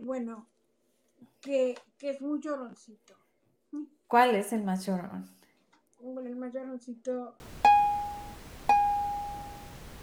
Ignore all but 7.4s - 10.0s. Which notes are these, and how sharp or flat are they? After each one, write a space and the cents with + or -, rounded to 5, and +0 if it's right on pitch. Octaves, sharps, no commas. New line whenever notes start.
G#5 -15
G#5 -30